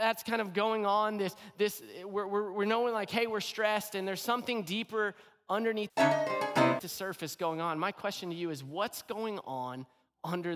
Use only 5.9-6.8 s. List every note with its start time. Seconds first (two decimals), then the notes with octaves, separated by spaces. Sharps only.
5.97 D3 D#4 C#5 E5 A5
6.11 D#5
6.27 G3 C5
6.41 G#4
6.55 C3 G3 B3 E4 C5 D#5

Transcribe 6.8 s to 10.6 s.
the surface going on. My question to you is what's going on under